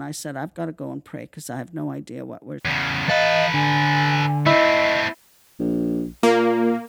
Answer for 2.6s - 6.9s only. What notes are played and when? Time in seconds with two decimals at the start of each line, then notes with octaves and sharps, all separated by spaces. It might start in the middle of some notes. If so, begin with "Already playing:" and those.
2.65 E2 C#3
3.08 E3 A4 B4 D#5 F5
3.54 D3 G#5
4.46 A3 C4 E4 D#5
5.60 A#1
6.23 A#2 A#3